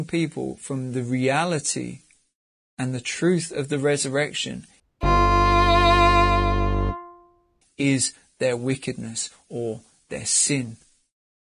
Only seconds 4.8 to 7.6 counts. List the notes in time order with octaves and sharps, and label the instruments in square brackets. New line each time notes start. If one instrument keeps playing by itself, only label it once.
[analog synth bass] G1 [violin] F4